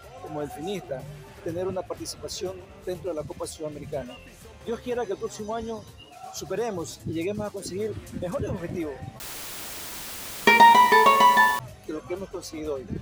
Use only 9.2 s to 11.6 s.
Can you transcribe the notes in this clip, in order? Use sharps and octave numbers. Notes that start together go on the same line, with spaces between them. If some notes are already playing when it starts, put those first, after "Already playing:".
A#4
A#5
B5
A4
C#5
B5
A5